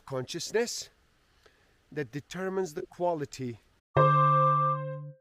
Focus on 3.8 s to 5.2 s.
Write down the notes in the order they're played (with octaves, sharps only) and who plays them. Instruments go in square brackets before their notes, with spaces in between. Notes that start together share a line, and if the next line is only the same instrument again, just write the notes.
[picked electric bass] D3 [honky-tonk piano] C5 [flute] D6